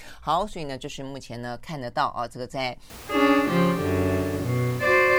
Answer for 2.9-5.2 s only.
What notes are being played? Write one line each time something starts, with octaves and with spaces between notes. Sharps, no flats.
C#4 D4 G#4
C#3 F3 G4
F#2 D3
B2
F#4 C5 D5